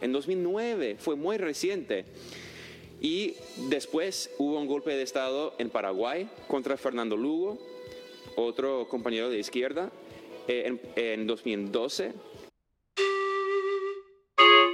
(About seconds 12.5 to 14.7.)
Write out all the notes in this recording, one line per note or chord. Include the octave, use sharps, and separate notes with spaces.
G4
F4 G#4 C#5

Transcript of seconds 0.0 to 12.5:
En 2009 fue muy reciente. Y después hubo un golpe de Estado en Paraguay contra Fernando Lugo, otro compañero de izquierda, eh, en, en 2012.